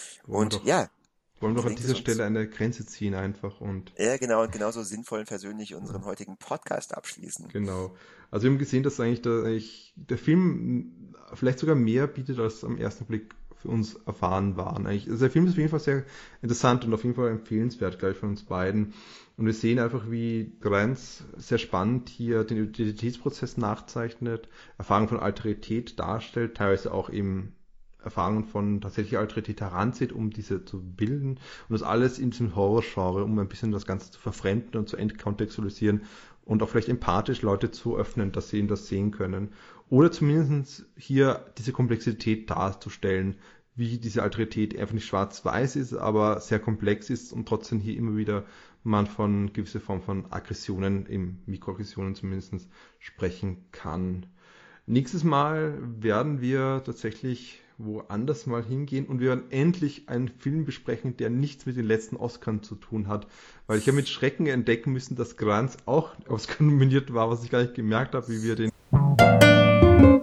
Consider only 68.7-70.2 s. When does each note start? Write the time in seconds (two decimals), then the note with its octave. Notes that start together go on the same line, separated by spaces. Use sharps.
68.93 C#3 E3 F#3
69.19 E2 A2 F#3 A#3 E5 F5
69.41 D4
69.82 E2 G2 F4
69.99 C#4 C5